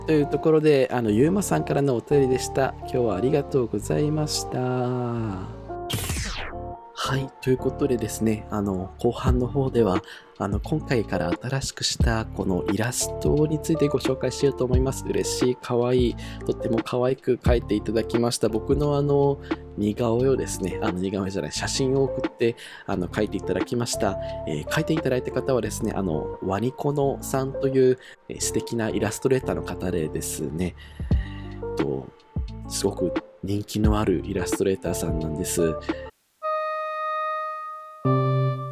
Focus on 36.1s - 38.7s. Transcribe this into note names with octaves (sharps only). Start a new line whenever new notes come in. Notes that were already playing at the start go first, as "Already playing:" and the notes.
D#5
C3 D5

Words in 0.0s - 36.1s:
というところで、あの、ゆうまさんからのお便りでした。今日はありがとうございました。はい。ということでですね、あの、後半の方では、あの、今回から新しくしたこのイラストについてご紹介しようと思います。嬉しい、可愛い、とっても可愛く描いていただきました。僕のあの、似顔絵をですね、あの、似顔絵じゃない、写真を送って、あの、描いていただきました。えー、描いていただいた方はですね、あの、ワニコノさんという、えー、素敵なイラストレーターの方でですね、えっと、すごく人気のあるイラストレーターさんなんです。